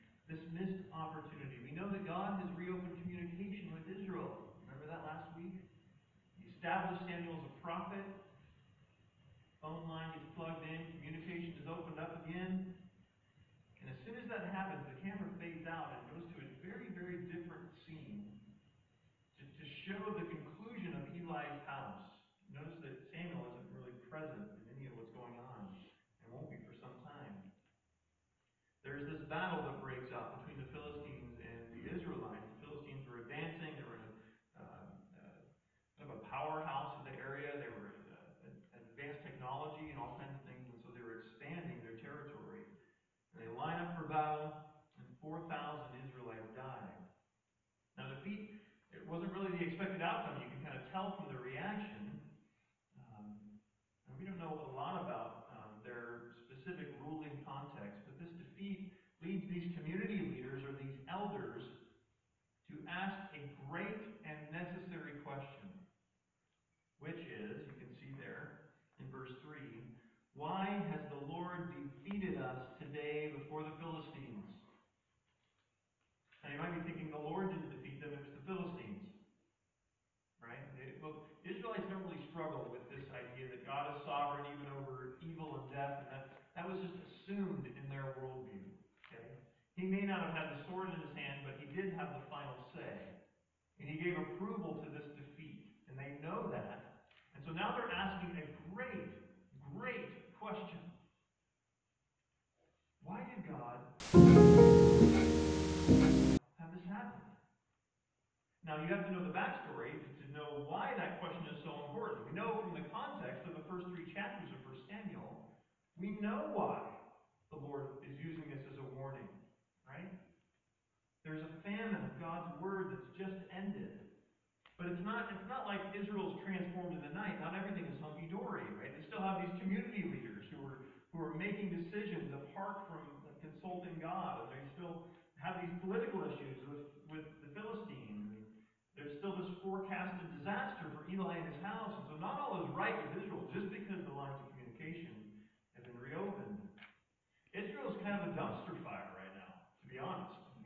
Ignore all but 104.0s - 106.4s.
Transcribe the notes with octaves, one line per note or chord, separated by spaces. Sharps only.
F1 D#2 C#3 F3 F4
G#4
A#4
D#2 D#3
C2 C3 D#3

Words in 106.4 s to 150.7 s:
have this happen? Now, you have to know the backstory to know why that question is so important. We know from the context of the first three chapters of 1 Samuel, we know why the Lord is using this as a warning, right? There's a famine of God's word that's just ended. But it's not, it's not like Israel's transformed in the night. Not everything is hunky dory, right? They still have these community leaders who are, who are making decisions apart from consulting God. And they still have these political issues with, with the Philistines. There's still this forecasted disaster for Eli and his house. And so not all is right with Israel just because the lines of communication have been reopened. Israel's kind of a dumpster fire right now, to be honest.